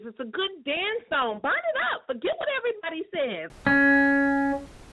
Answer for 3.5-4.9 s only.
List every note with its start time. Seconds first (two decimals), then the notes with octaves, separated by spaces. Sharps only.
3.67 C#4